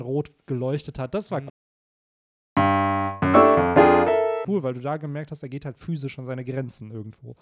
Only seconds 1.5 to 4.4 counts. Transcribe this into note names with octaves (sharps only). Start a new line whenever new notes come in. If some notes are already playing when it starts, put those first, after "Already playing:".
G2
F#2
A3 D4 E4 G4 C#6 E6
F2
F2 D4 F4 G#4 G5
A4 A#4 E5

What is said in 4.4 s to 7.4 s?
cool, weil du da gemerkt hast, er geht halt physisch an seine Grenzen irgendwo.